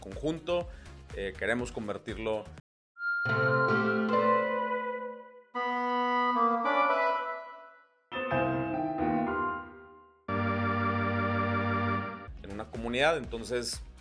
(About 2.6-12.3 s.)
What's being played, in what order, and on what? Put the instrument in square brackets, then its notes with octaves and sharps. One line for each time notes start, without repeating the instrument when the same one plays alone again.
[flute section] F6
[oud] C3 A3
A3 G4
[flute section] B4 [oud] C5 D5
[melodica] B3 B5
A#3
C#4 D4 B5 D6
B4 E5 B5
[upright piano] B3 C5 D#6 A6 E7 G7
C2 C5 F5 G#5 G6 E7
D#3 E4 G5
D#2 B3 F4 G5
G4 C6 F6
[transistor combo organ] G2 A#3 D5